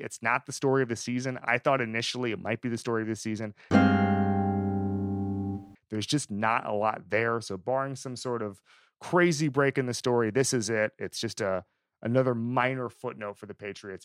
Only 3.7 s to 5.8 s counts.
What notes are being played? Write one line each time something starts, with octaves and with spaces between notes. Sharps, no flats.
G2 G#3 C4 F5